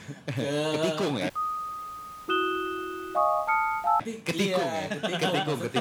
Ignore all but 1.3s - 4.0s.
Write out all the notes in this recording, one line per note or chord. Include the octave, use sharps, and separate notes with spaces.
D#6
E4 F#4 D#6 F#6 E7 G7
D#5 F5 G#5 C#6 D#6
A5 D#6 F6 C#7
F5 G#5 A5 E6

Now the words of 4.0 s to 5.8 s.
Keti- ketikung iya, ya? ketikung, ketikung maksudnya.